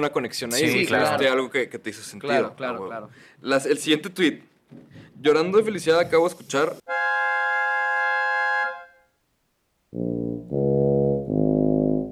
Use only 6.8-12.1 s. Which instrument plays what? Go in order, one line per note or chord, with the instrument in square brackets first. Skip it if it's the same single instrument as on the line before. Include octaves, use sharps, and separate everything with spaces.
[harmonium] C5 F5 G#5
[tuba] A#1
C#2
G#1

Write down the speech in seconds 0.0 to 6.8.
una conexión ahí. Sí, Sí, claro. Algo que, que te hizo sentido. Claro, claro, Ah, claro. Las- el siguiente tweet. Llorando de felicidad acabo de escuchar